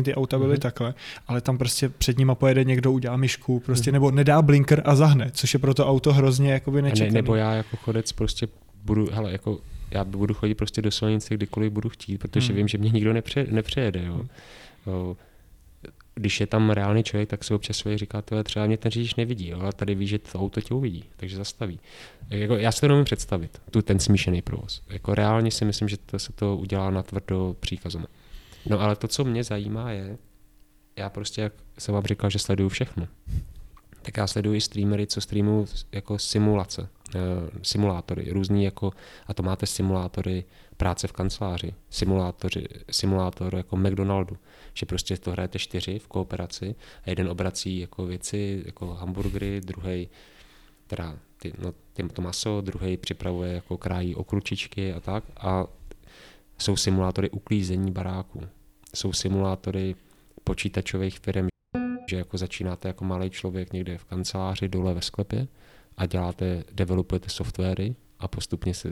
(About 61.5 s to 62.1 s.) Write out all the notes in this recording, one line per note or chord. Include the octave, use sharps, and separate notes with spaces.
B3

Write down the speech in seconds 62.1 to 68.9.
že jako začínáte jako malý člověk někde v kanceláři dole ve sklepě a děláte, developujete softwary a postupně se,